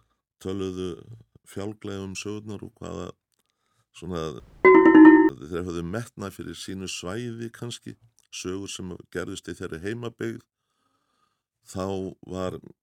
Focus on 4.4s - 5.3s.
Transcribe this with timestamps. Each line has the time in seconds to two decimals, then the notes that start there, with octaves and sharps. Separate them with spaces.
4.65 F#4
4.75 E4
4.85 E4
4.95 D#4
5.05 E4